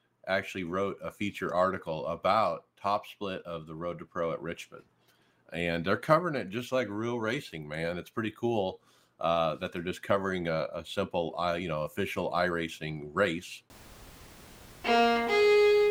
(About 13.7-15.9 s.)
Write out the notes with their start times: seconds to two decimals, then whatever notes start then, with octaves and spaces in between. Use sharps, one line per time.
14.84 A#3
15.29 G#4